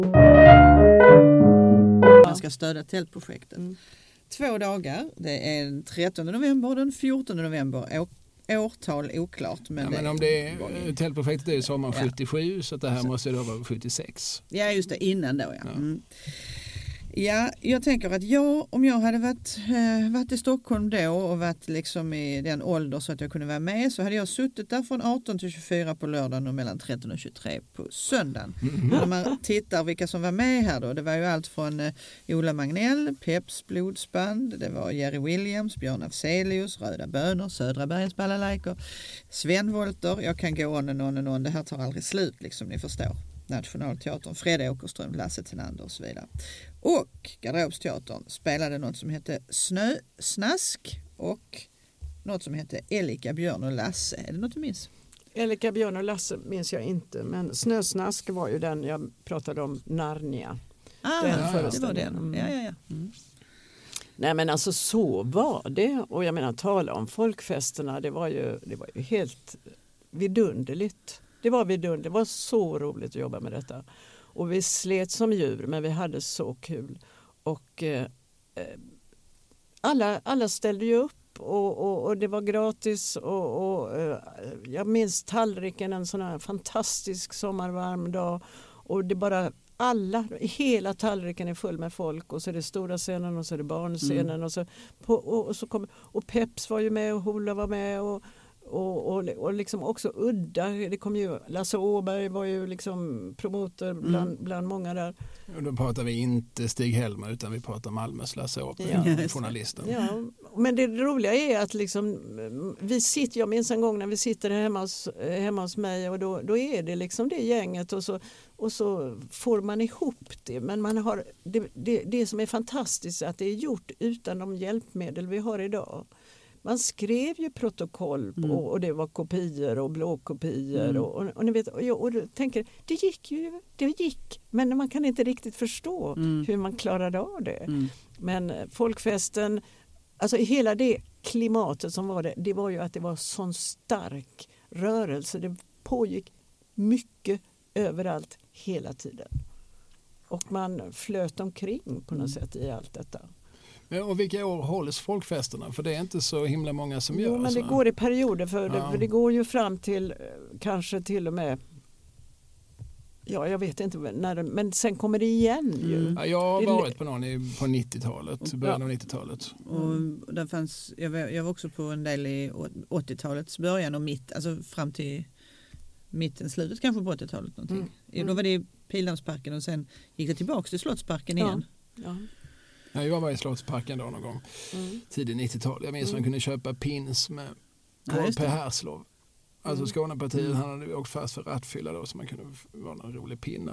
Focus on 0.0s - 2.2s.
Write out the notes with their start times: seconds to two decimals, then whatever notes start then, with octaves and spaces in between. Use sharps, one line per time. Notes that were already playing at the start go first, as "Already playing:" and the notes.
Already playing: F#3
0.14 D2 D#5
0.24 D5
0.34 D#5
0.45 D2 F5
0.77 G#3 D#5
1.00 B4
1.08 D3 D5
1.40 G#2
1.71 G#2
2.02 F#3 B4